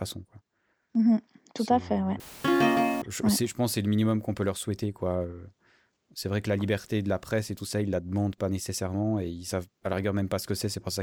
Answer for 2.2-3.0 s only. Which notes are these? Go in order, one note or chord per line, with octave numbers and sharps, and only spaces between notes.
C#4 F4
A#3 D#5
A#3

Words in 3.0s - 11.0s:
Je, je pense que c'est le minimum qu'on peut leur souhaiter. quoi. C'est vrai que la liberté de la presse et tout ça, ils la demandent pas nécessairement et ils savent à la rigueur même pas ce que c'est, c'est pour ça